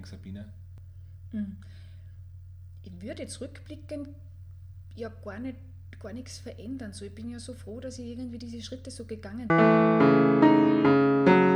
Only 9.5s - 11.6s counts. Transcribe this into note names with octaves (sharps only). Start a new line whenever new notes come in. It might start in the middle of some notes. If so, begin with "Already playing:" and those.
Already playing: E3
A3
C#3
D#4
C#3
F#3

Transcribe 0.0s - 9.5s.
Sabine? Ich würde jetzt rückblickend ja gar nicht gar nichts verändern. So, ich bin ja so froh, dass ich irgendwie diese Schritte so gegangen